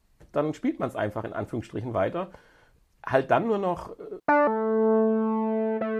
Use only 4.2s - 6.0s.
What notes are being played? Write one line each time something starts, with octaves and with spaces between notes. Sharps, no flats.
D4
A3
A3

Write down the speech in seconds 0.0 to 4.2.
dann spielt man es einfach in Anführungsstrichen weiter. Halt dann nur noch äh,